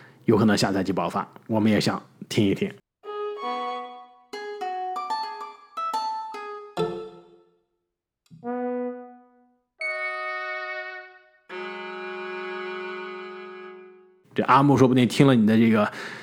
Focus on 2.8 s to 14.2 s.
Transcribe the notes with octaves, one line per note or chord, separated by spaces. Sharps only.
G#4
B3 C#6
G#4
F#4
D6
A5
G#4
D6
E5
A5
G#4
F3 A4
B3
F#4 D#5 C#7
F#3 G#3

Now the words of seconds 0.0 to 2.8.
有可能下赛季爆发，我们也想听一听。